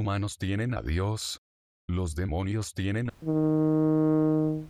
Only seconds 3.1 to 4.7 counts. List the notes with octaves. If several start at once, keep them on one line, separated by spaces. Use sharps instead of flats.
D#3